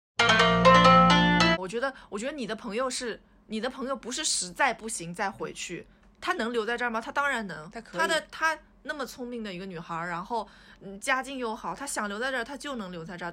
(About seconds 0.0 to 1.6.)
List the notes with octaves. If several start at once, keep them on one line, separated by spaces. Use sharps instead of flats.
A#1 A#2 F3 A#3
A3
A#3
C4
D4
C4
D4
E4